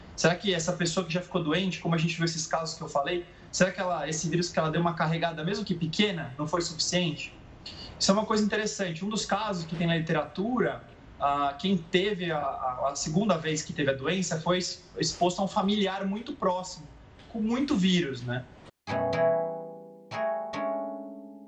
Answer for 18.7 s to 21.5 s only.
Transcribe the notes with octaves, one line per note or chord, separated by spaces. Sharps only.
F#2 B2 G3 A3 G#4
E3 G3 E4 F#4 G#4 A#4
G3 A3 F#4 G#4 A#4
G#3 A3 C#4 D4 A#4